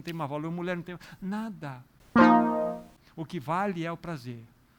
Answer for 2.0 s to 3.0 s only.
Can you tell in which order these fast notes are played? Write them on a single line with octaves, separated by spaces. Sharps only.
A#3 F3 D#4